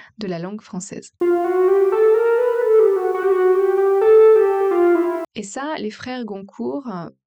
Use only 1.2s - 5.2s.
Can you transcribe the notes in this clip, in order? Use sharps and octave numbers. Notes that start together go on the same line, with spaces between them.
F4
F#4
G4
A4
A#4
B4
A4
G4
F#4
F#4
G4
F#4
G4
G4
A4
G4
F4
E4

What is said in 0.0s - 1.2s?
de la langue française.